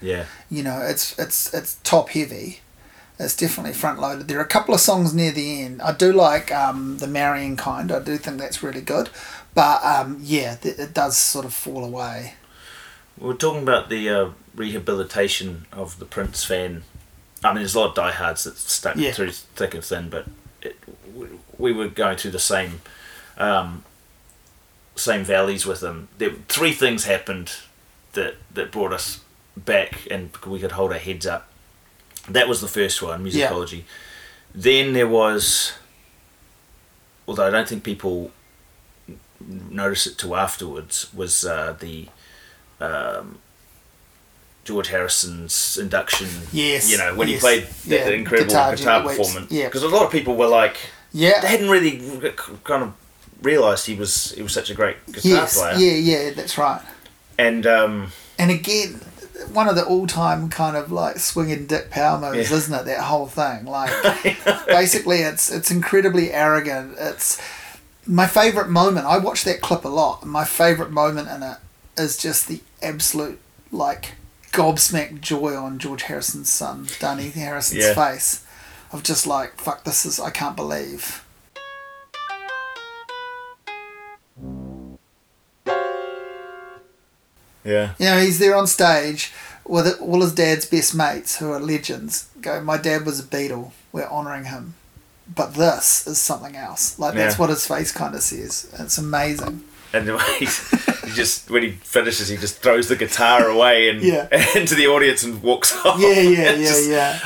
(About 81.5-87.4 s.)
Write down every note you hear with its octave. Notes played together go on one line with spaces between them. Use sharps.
C#5
D5
G4
C5
A#4
B4
G#4
C2
F#4 G4 C5 C#5 F5